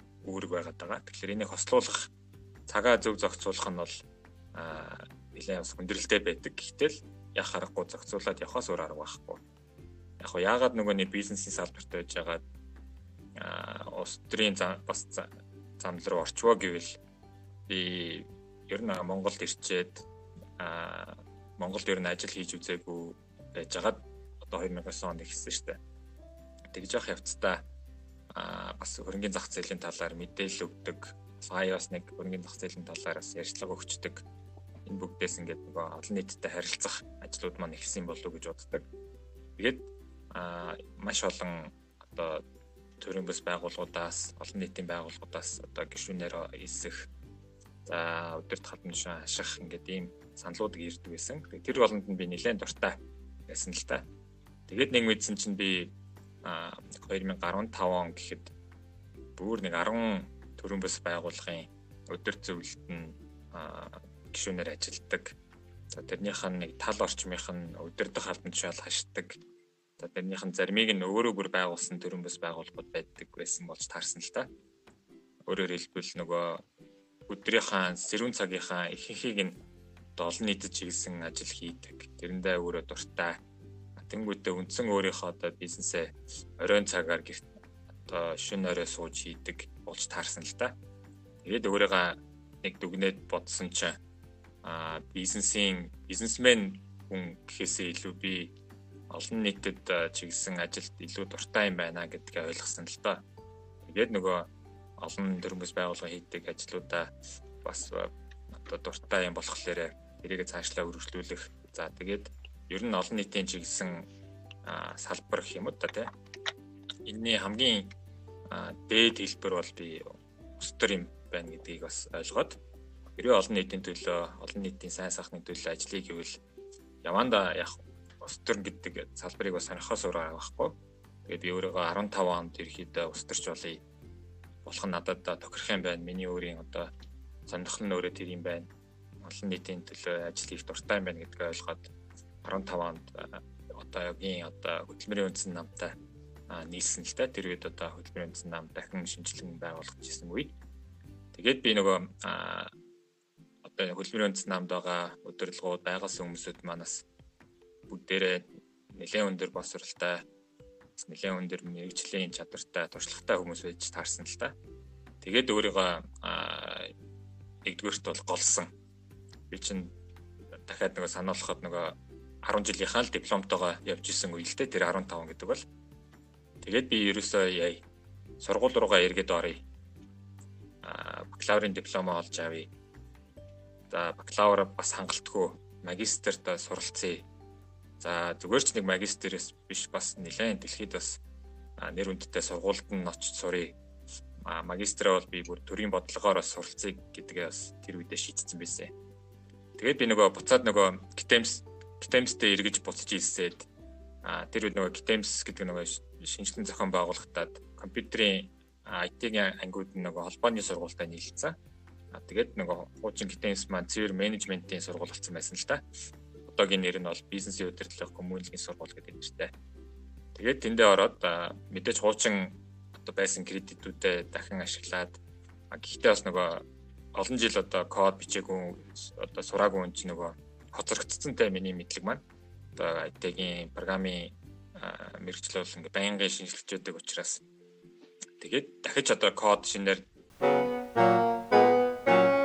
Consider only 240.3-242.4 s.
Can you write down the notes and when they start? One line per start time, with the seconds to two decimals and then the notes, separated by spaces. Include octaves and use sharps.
240.41 C#3 F#3 B3
240.96 A#2 F#3 A#3
241.51 A#2 G#3 B3
242.07 A#2 F#3 C#4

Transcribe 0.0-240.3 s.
үүрэг байгаад байгаа. Тэгэхээр энийг хослуулах цагаа зөв зохицуулах нь бол нэлээд бас хүндрэлтэй байдаг. Гэтэл яах аргагүй зохицуулаад явахаас өөр арга байхгүй яг хоо яагаад нөгөөний бизнесийн салбарт байж байгаа улс төрийн бас зам руу орчвоо гэвэл би ер нь Монголд ирчээд Монголд ер нь ажил хийж үзээгүй байжгаад одоо 2009 онд ихсэн дээ. Тэгж явах явцдаа бас хөрөнгөний зах зээлийн талаар мэдээлэл өгдөг. Сая бас нэг хөрөнгөний зах зээлийн талаар бас ярьцлага өгчдөг. Энэ бүгдээс ингээд нөгөө олон нийттэй харилцах ажлууд маань ихсэн болов уу гэж боддог. Тэгээд а маш олон одоо төрийн бас байгууллагуудаас олон нийтийн байгууллагуудаас одоо гишүүнээр эсэх за өдөрт халдан жишээ аших ингээд ийм саналууд ирдэг байсан. Тэр болонд нь би нэлээд дуртай байсан л та. Тэгээд нэг мэдсэн чинь би 2015 он гэхэд бүр нэг 10 төрийн бас байгууллагын өдөр зөвлөлт нь гишүүнээр ажилладаг. За тэрнийх нь нэг тал орчмынх нь өдөрдох халдан жишээл хашдаг За тэрнийх нь заримыг нь өөрөө бүр байгуулсан төрөн бас байгууллагууд байдаг байсан болж таарсан л та. Өөрөөр хэлбэл нөгөө өдрийнхаа сэрүүн цагийнхаа ихэнхийг нь олон нийтэд чиглэсэн ажил хийдэг. Тэрэндээ өөрөө дуртай. Тэнгүүтээ үндсэн өөрийнхөө одоо бизнесээ оройн цагаар гэрт одоо шин орой сууж хийдэг. болж таарсан л да. Тэгээд өөрийгөө нэг дүгнээд бодсон чинь а бизнесийн бизнесмен хүн гэхээсээ илүү би олон нийтэд чиглэсэн ажилд илүү дуртай юм байна гэдгээ ойлгосон л доо. Тэгээд нөгөө олон төрөмбөс байгууллага хийдэг ажлуудаа бас одоо дуртай юм болохоор тэрийг цаашлаа үргэлжлүүлэх. За тэгээд ер нь олон нийтийн чиглэсэн салбар гэх юм уу та тий. Энийний хамгийн дээд хэлбэр бол би өстөр юм байна гэдгийг бас ойлгоод хэрвээ олон нийтийн төлөө олон нийтийн сайн сайхны төлөө ажлыг гэвэл яванда яг өстөр гэдэг салбарыг бас сонирхохоос өөр байхгүй. Тэгээд би өөрийгөө 15 онд ерөөхдөө өстөрч болъё. Болох нь надад тохирох юм байна. Миний өөрийн одоо сонирхол нь өөрөө тэр юм байна. Олон нийтийн төлөө ажил хийх дуртай юм байна гэдгийг ойлгоод 15 онд одоо ягийн одоо хөтөлмөрийн үндсэн намтай нийлсэн л та тэр үед одоо хөтөлмөрийн үндсэн нам дахин шинжилэн байгуулах гэсэн үед тэгээд би нөгөө одоо хөтөлмөрийн үндсэн намд байгаа удирдлагууд байгуулсан хүмүүсүүд манаас бүгдээрээ нэлээд өндөр босралтай нэлээд өндөр мэрэгжлийн чадвартай туршлагатай хүмүүс байж таарсан л та. Тэгээд өөрийгөө нэгдүгээрт бол голсон. Би чинь дахиад нөгөө сануулхад нөгөө 10 жилийнхаа л дипломтойгоо явж исэн үе л дээ тэр 15 гэдэг бол. Тэгээд би ерөөсөө яа сургууль руугаа эргээд оръё. а бакалаврын дипломоо олж авъя. За бакалавр бас хангалтгүй магистрт суралцъя За зүгээр ч нэг магистрээс биш бас нэлээд дэлхийд бас нэр хүндтэй сургуульд нь очиж сурыг магистраа бол би бүр төрийн бодлогоор суралцъя гэдгээ бас тэр үедээ шийдсэн байсан. Тэгээд би нөгөө буцаад нөгөө Gitems Gitems-тэй эргэж буцаж ийсээд а тэр үед нөгөө Gitems гэдэг нөгөө шинжилгээ зохион байгуулалтад компьютерийн IT-ийн ангиуд нөгөө холбооны сургуультай нийлцсэн. А тэгээд нөгөө хуучин Gitems маань цэвэр менежментийн сургууль болсон байсан л та одоогийн нэр нь бол бизнесийн удирдлага хүмүүнлэгийн сургууль гэдэг нэртэй. Тэгээд тэндээ ороод мэдээж хуучин одоо байсан кредитүүдэд дахин ашиглаад гэхдээ бас нөгөө олон жил одоо код бичээгүй одоо сураагүй хүн чинь нөгөө хоцрогдсонтай миний мэдлэг маань. Одоо IT-ийн программын мэрэгчлэл ингээ байнгын шинжилж байдаг учраас тэгээд дахиж одоо код шинээр